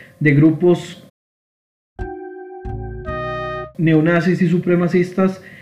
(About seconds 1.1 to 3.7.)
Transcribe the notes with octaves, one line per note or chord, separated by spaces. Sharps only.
D#4 F4 F#4 G5
A1 C#3
B1 D#3 D#5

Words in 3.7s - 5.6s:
neonazis y supremacistas